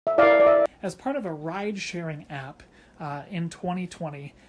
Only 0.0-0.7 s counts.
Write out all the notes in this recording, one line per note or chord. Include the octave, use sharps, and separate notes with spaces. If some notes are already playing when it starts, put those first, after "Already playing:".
E5
E4 A#4 D5 F5
D5
E5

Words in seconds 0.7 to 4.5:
as part of a ride sharing app uh, in 2020.